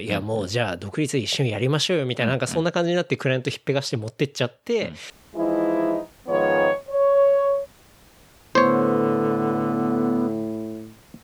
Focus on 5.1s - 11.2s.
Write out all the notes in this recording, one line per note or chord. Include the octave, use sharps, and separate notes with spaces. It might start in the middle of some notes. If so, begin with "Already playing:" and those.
E3 F3 G#3 D#4 E4
G#2 D#3 F3 G#3 B3 C#5
C#5
A2 D3 B3 C5 C#5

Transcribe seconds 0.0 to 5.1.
いや、もうじゃあ、独立一緒にやりましょうよ、みたいな、なんかそんな感じになって、クライアントひっぺがして持ってっちゃって、